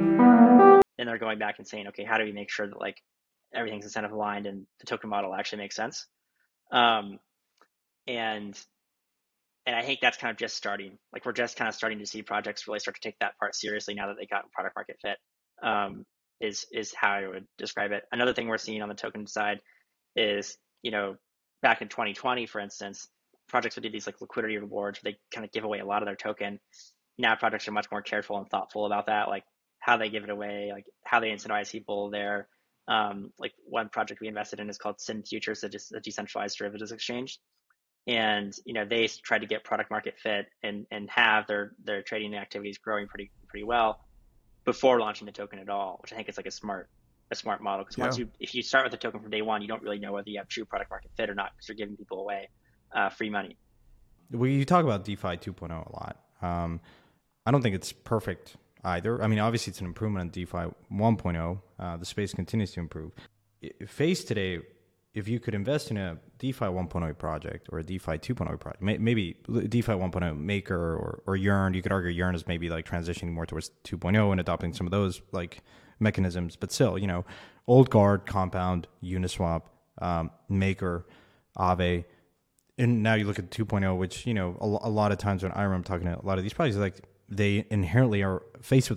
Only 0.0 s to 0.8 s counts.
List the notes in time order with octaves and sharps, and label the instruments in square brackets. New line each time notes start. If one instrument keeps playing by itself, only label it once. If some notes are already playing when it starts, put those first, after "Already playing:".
Already playing: [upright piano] E3 G3
[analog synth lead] B3
A#3
B3
G4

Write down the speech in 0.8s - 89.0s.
then they're going back and saying, okay, how do we make sure that like everything's incentive aligned and the token model actually makes sense? Um, and and I think that's kind of just starting. Like we're just kind of starting to see projects really start to take that part seriously now that they got product market fit. Um, is is how I would describe it. Another thing we're seeing on the token side is, you know, back in 2020, for instance, projects would do these like liquidity rewards where they kind of give away a lot of their token. Now projects are much more careful and thoughtful about that, like how they give it away, like how they incentivize people there. Um, like one project we invested in is called SynFutures, a, a decentralized derivatives exchange. And you know they try to get product market fit and and have their their trading activities growing pretty pretty well before launching the token at all, which I think is like a smart a smart model because once yeah. you if you start with the token from day one, you don't really know whether you have true product market fit or not because you're giving people away uh, free money. We you talk about DeFi 2.0 a lot. Um, I don't think it's perfect either. I mean, obviously it's an improvement on DeFi 1.0. Uh, the space continues to improve. Face today if you could invest in a DeFi 1.0 project or a DeFi 2.0 project, maybe DeFi 1.0 Maker or, or Yearn, you could argue Yearn is maybe like transitioning more towards 2.0 and adopting some of those like mechanisms. But still, you know, Old Guard, Compound, Uniswap, um, Maker, Aave, and now you look at 2.0, which, you know, a, a lot of times when I remember talking to a lot of these projects, like they inherently are faced with